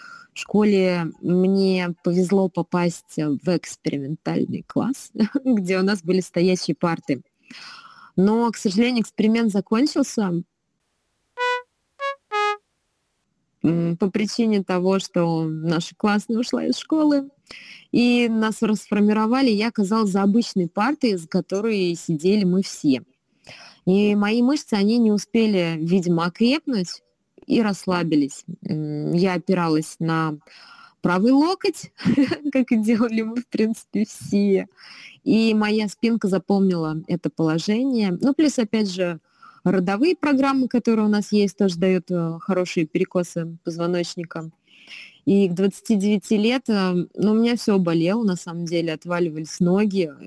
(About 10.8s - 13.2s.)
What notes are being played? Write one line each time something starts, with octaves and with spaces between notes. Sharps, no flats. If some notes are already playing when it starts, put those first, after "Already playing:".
B4
C#5
G#4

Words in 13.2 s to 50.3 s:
по причине того, что наша классная ушла из школы, и нас расформировали, я оказалась за обычной партой, за которой сидели мы все. И мои мышцы, они не успели, видимо, окрепнуть и расслабились. Я опиралась на правый локоть, как и делали мы, в принципе, все. И моя спинка запомнила это положение. Ну, плюс, опять же, родовые программы, которые у нас есть, тоже дают э, хорошие перекосы позвоночника. И к 29 лет, э, ну, у меня все болело, на самом деле, отваливались ноги,